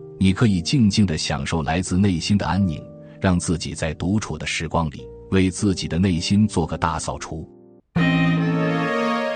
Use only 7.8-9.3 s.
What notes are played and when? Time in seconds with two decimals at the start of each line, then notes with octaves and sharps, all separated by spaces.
7.96 E3 C4 C#4 D#5
8.40 A#3 A4 C#5 D#5